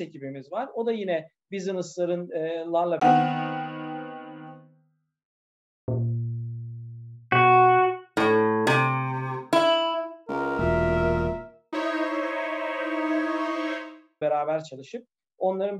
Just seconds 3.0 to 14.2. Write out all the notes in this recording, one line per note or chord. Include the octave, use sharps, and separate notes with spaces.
D#3 B3 C4 F#5
A#2
B2 F#4
A2
C3
E4
C#2 A#4
E1 A#2 E5
D#4 E4 C5 C#5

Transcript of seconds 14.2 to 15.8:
beraber çalışıp onların